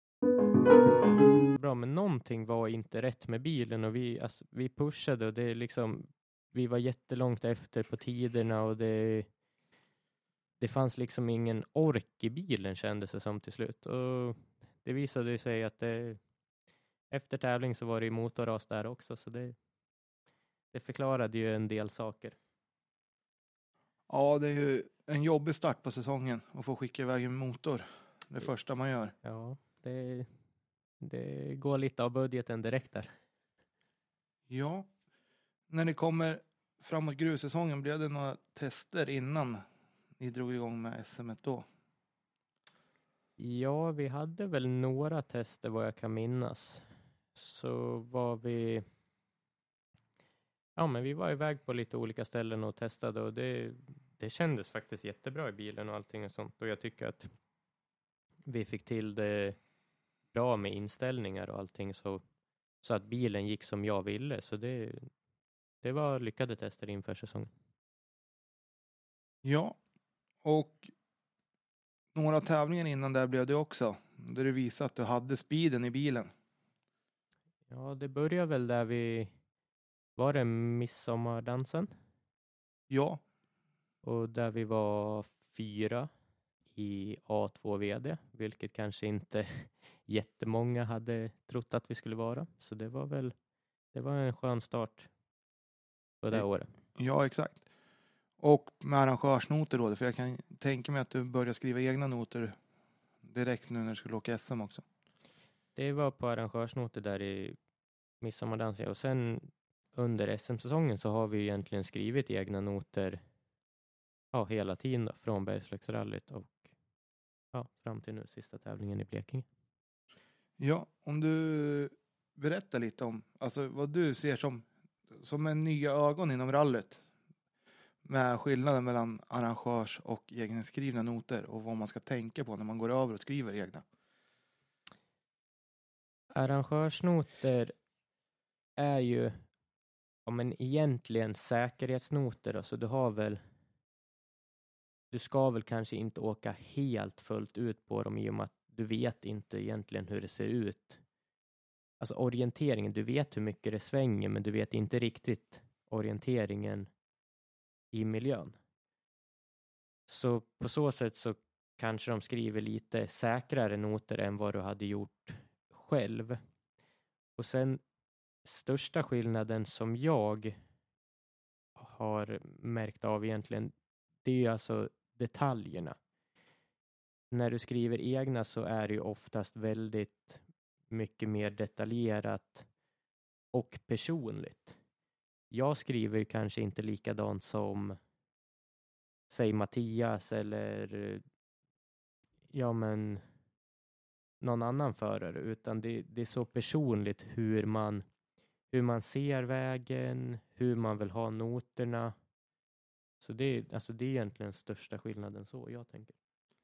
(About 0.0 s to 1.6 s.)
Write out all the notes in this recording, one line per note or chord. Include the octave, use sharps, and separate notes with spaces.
B3
G#3
B2
B4
B3 A#4
B2
G#3
C#3 G#4
C#3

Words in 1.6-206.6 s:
bra, men någonting var inte rätt med bilen och vi, alltså, vi pushade och det liksom, vi var jättelångt efter på tiderna och det, det fanns liksom ingen ork i bilen kändes det som till slut och det visade sig att det, efter tävling så var det ju motorras där också, så det, det förklarade ju en del saker. Ja, det är ju en jobbig start på säsongen att få skicka iväg en motor. Det första man gör. Ja, det, det går lite av budgeten direkt där. Ja, när ni kommer framåt grussäsongen, blev det några tester innan ni drog igång med SM då? Ja, vi hade väl några tester vad jag kan minnas. Så var vi Ja, men vi var iväg på lite olika ställen och testade och det, det kändes faktiskt jättebra i bilen och allting och sånt och jag tycker att vi fick till det bra med inställningar och allting så, så att bilen gick som jag ville så det, det var lyckade tester inför säsongen. Ja, och några tävlingar innan där blev det också. Där du visade att du hade speeden i bilen. Ja, det började väl där vi var det midsommardansen Ja, och där vi var fyra i A2 VD, vilket kanske inte jättemånga hade trott att vi skulle vara. Så det var väl, det var en skön start på det här året. ja exakt. Och med arrangörsnoter då, för jag kan tänka mig att du börjar skriva egna noter direkt nu när du skulle åka SM också. Det var på arrangörsnoter där i midsommardansen och sen under SM-säsongen så har vi egentligen skrivit egna noter ja, hela tiden då, från Bergslagsrallyt och ja, fram till nu sista tävlingen i Blekinge. Ja, om du berättar lite om alltså, vad du ser som, som en nya ögon inom rallyt. Med skillnaden mellan arrangörs och egenskrivna noter och vad man ska tänka på när man går över och skriver egna. Arrangörsnoter är ju ja, men egentligen säkerhetsnoter. Alltså du har väl du ska väl kanske inte åka helt fullt ut på dem i och med att du vet inte egentligen hur det ser ut. Alltså orienteringen, du vet hur mycket det svänger men du vet inte riktigt orienteringen i miljön. Så på så sätt så kanske de skriver lite säkrare noter än vad du hade gjort själv. Och sen största skillnaden som jag har märkt av egentligen, det är ju alltså detaljerna. När du skriver egna så är det ju oftast väldigt mycket mer detaljerat och personligt. Jag skriver ju kanske inte likadant som säg Mattias eller ja men någon annan förare utan det, det är så personligt hur man hur man ser vägen, hur man vill ha noterna. Så det är, alltså det är egentligen största skillnaden så jag tänker.